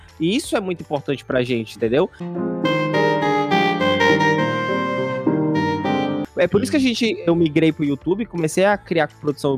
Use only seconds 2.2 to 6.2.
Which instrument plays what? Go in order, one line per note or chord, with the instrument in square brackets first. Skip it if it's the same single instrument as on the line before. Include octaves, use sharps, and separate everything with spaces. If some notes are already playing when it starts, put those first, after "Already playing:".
Already playing: [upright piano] F3
G#3 C4 F4
[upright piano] D#3 [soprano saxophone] C5
[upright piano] G3 D4 G#4 [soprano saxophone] A#4
[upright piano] D3 [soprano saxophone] G#4
[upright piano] F3 G#3 [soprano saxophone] G4
[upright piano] G2 [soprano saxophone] C5
[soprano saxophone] A#4
[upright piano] D#3 G3
[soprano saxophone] A#4
[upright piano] A#2 [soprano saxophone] C5
[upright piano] G3 C4
C3
D#3 G3 A#3 D#4
[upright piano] G2 [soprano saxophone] A#4
[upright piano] D3 G#3 C4 [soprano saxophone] G4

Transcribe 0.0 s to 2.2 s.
E isso é muito importante pra gente, entendeu?